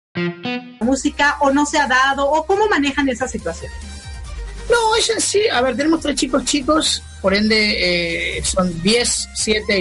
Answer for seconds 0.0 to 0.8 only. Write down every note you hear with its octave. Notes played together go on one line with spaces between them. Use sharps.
F3
B3